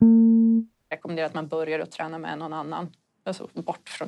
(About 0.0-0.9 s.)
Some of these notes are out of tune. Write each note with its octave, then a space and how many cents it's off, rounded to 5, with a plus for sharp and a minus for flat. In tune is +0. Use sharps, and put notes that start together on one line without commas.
A#3 -45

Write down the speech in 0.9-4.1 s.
rekommendera att man börjar att träna med någon annan, alltså bort från